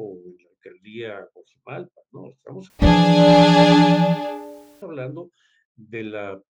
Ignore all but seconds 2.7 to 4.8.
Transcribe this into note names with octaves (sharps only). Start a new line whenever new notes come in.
E3 F3 D4 G#4